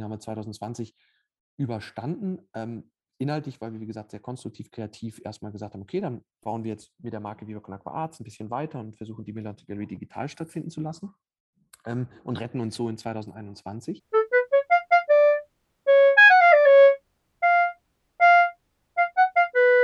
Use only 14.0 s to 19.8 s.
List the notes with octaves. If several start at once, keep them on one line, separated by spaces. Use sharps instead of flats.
A4
B4
C#5
F5
F5
D5
C#5
G#5
F#5
F5
D5
C#5
F5
F5
F5
F#5
F5
B4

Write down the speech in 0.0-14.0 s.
haben wir 2020 überstanden. Ähm, inhaltlich, weil wir, wie gesagt, sehr konstruktiv, kreativ erstmal gesagt haben, okay, dann bauen wir jetzt mit der Marke Viva Con Aqua Arts ein bisschen weiter und versuchen, die Milante Gallery digital stattfinden zu lassen ähm, und retten uns so in 2021.